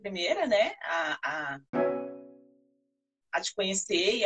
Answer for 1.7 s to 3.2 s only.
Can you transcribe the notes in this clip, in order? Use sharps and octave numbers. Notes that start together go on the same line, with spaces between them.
B3 C#4 F#4 E5 G#5